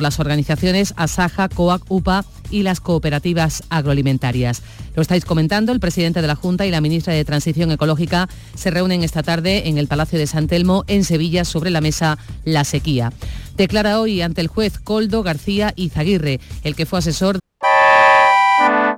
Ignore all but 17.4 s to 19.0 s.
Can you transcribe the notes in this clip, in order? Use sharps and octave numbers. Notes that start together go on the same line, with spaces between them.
C#5 D#5 G5 A5 B5
A3 B3 D4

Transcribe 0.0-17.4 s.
las organizaciones Asaja, COAC, UPA y las cooperativas agroalimentarias. Lo estáis comentando, el presidente de la Junta y la ministra de Transición Ecológica se reúnen esta tarde en el Palacio de San Telmo, en Sevilla, sobre la mesa la sequía. Declara hoy ante el juez Coldo García Izaguirre, el que fue asesor